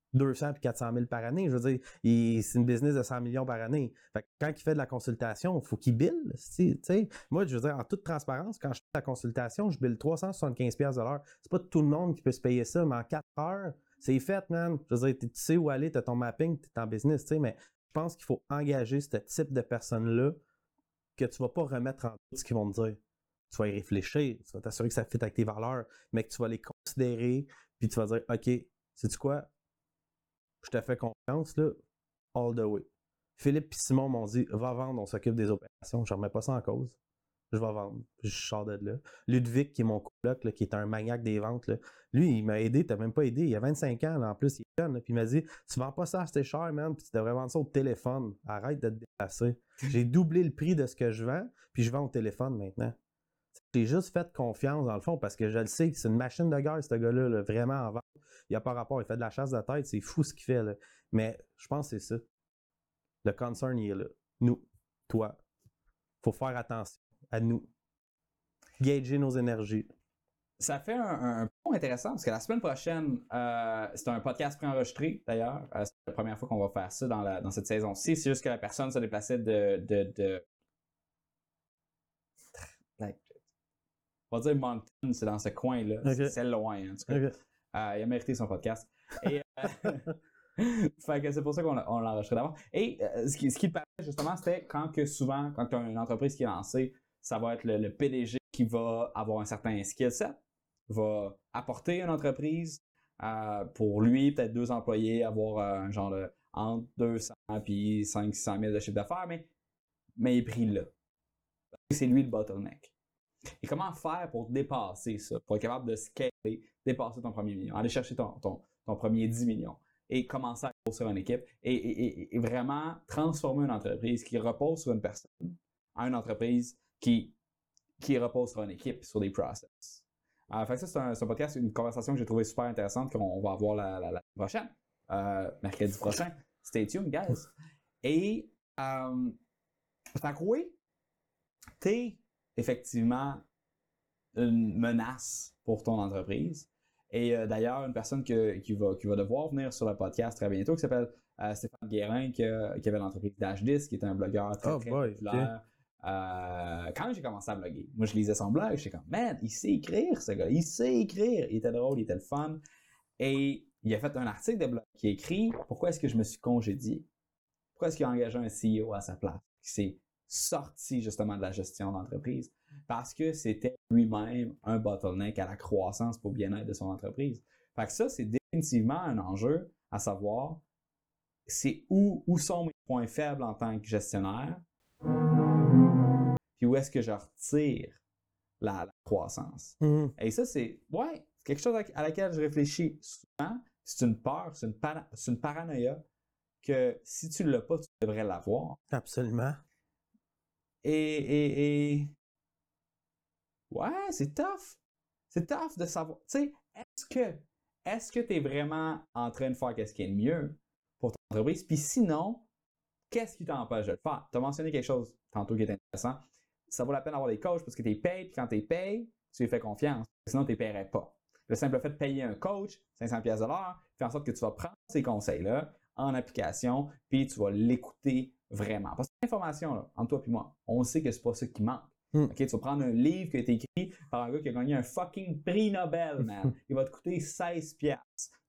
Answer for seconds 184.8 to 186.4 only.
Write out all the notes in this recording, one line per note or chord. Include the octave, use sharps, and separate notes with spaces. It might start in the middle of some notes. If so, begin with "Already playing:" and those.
D#3 B3
D#3 G#3 B3
C3 F3 C4
C3 D#3 B3